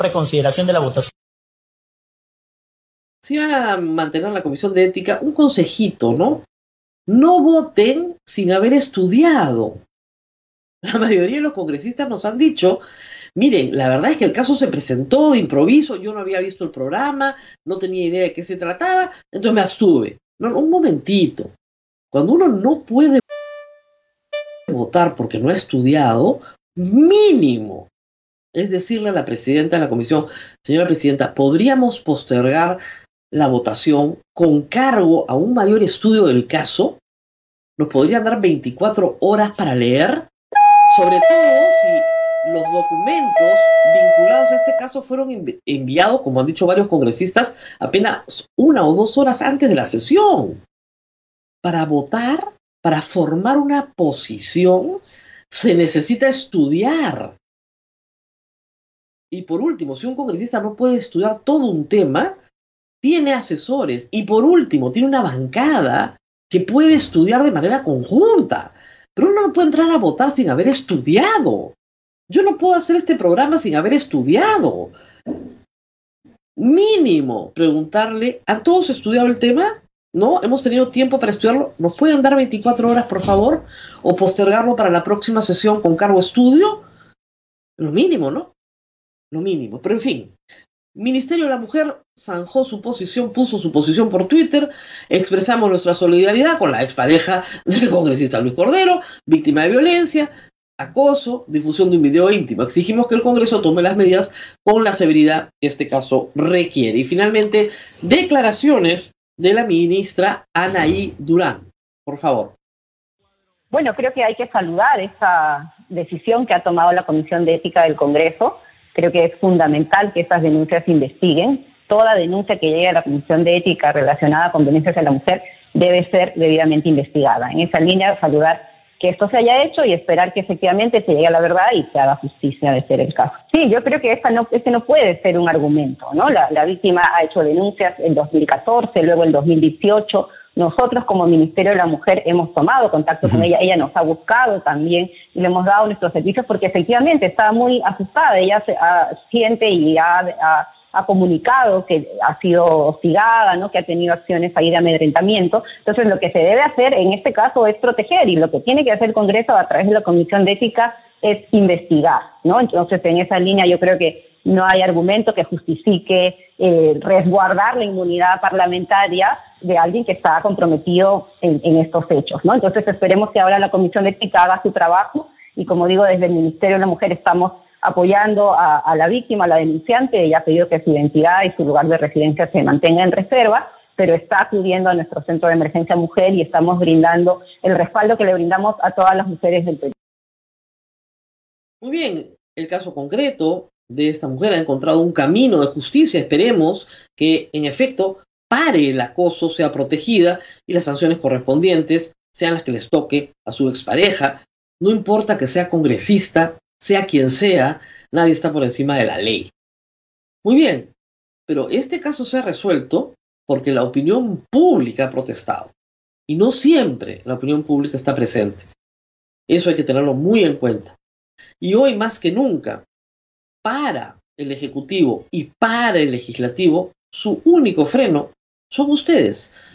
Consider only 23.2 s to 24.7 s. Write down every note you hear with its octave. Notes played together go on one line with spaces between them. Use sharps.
D5
D5